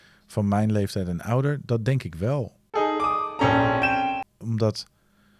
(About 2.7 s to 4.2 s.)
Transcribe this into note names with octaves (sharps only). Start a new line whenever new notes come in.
D#4 G#4 A4
D6 D#6
A#1 C4 C#4 A4 A#5
G5 E7